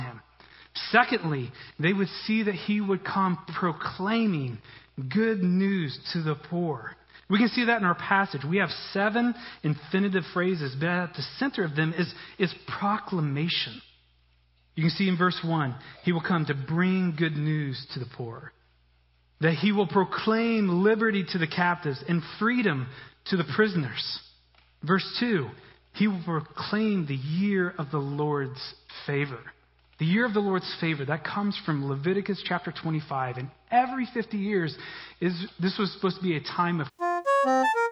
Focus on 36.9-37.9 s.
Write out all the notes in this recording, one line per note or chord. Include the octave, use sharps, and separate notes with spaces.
F4
C#5
C4
A5
A#4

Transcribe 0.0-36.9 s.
him. Secondly, they would see that he would come proclaiming good news to the poor. We can see that in our passage. We have seven infinitive phrases, but at the center of them is, is proclamation. You can see in verse 1, he will come to bring good news to the poor. That he will proclaim liberty to the captives and freedom to the prisoners. Verse 2, he will proclaim the year of the Lord's favor. The year of the Lord's favor, that comes from Leviticus chapter 25. And every 50 years, is, this was supposed to be a time of